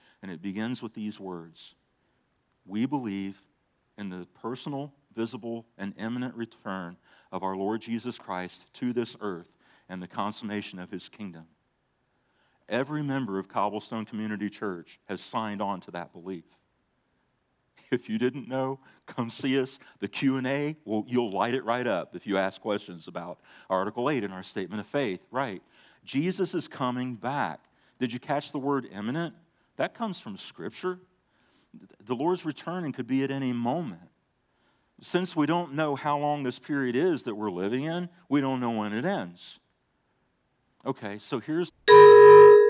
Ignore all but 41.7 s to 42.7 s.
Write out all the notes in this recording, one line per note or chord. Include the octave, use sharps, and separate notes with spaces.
G#4 A#4 B5